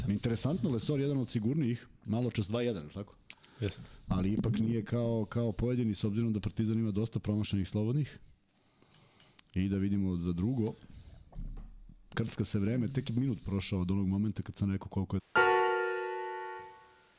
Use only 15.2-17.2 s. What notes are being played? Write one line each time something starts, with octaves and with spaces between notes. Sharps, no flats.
F#4 A#4 B4 A5 F6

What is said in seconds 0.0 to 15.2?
Interesantno, Lesor jedan od sigurnijih, malo čas 2-1, je li tako? Jeste. ali ipak nije kao, kao pojedini s obzirom da Partizan ima dosta promašenih slobodnih. I da vidimo za drugo. Krcka se vreme, tek je minut prošao od onog momenta kad sam rekao koliko je